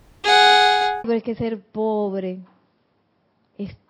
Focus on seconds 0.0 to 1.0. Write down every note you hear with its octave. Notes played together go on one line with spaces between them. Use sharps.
G#4 F#5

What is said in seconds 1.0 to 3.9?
pero es que ser pobre es